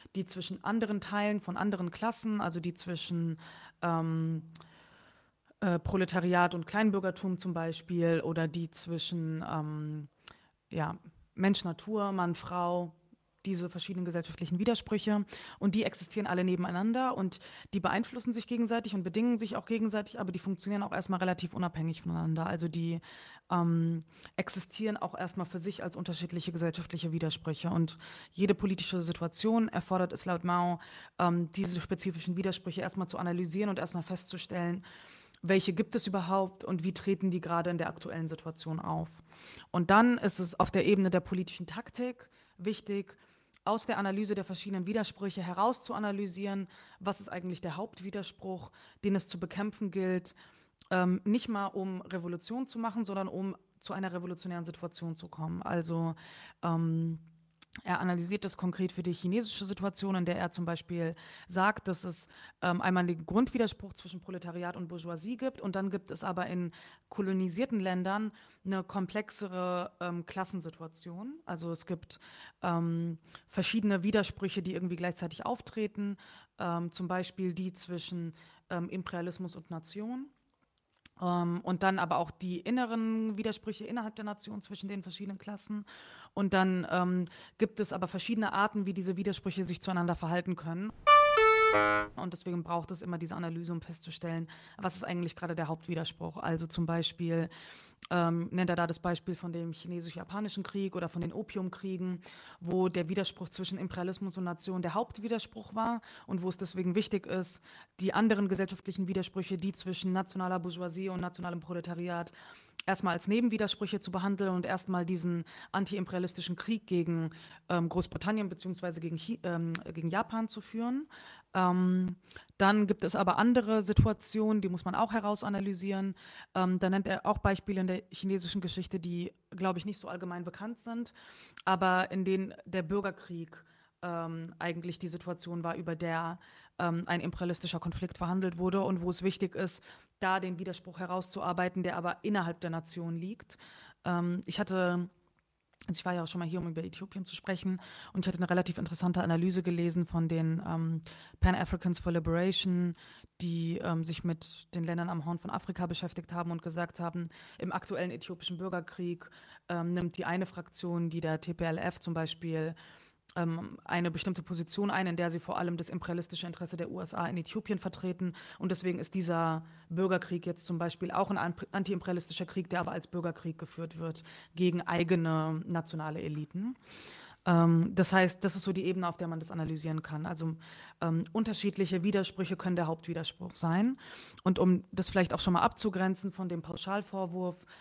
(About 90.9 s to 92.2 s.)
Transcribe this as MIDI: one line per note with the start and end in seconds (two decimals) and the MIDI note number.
91.07 91.35 74
91.37 91.71 69
91.73 92.01 44